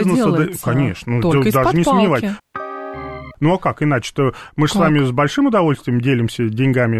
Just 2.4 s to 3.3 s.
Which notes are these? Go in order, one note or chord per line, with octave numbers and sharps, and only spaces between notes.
C#4 G4 D#5 D6 D#6 G6
D2 C3 C6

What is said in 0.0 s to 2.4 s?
бизнеса. до- делается. Конечно, ну, Только да- из-под даже не сомневаюсь. палки.